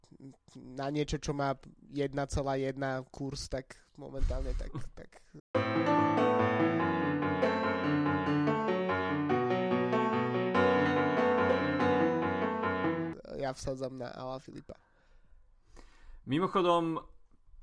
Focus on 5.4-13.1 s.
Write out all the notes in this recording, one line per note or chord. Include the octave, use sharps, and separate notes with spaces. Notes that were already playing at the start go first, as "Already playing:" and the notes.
A2 C4
E3
D4
A2
A3 B3
A2
E3
F#2
D3
F#2
A3 C4
F#2
D3
F#2
D3
A3
F#3
F#2
D3
B2 F#4
F#3
B2
A3
B2
F#3
F#2 B3
D3
B3
F#2
A3 B3
F#2
C4
D3
F#2 B3
E3
F#2
A3
F#2
E3